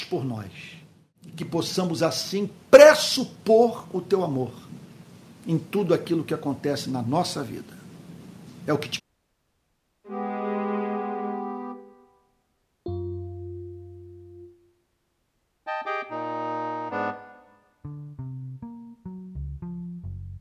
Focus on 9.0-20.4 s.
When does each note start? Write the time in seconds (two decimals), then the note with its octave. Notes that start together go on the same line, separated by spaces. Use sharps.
10.08 G#3 B3 G4
12.86 F#2 F4
15.67 D#5 G5 A5
15.86 G4 G#4 D#5 G5 D6
16.10 A#2 D#4
16.91 G#2 B3 D4
17.85 D3
18.19 C3
18.62 A#3
19.06 F#3
19.35 C#2
19.62 F3
20.04 F#1